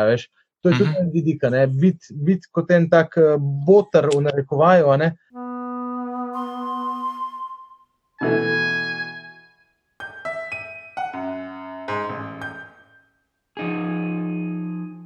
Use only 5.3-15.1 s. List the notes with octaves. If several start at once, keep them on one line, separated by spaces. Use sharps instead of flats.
B3
C6
B2 E3 A3 G#5
G6
E5
D#7
F#5
F#2
G#2
A1
G6
F3 D#4 G#4